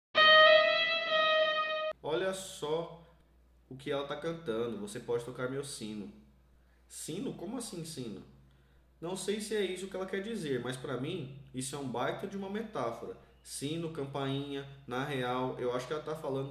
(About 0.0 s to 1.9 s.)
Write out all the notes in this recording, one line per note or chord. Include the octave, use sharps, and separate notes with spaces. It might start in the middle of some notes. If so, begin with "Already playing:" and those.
D#5
E5
D#5
D#5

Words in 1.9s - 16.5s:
olha só o que ela está cantando. Você pode tocar meu sino. Sino? Como assim sino? Não sei se é isso que ela quer dizer, mas para mim isso é um baita de uma metáfora. Sino, campainha, na real, eu acho que ela está falando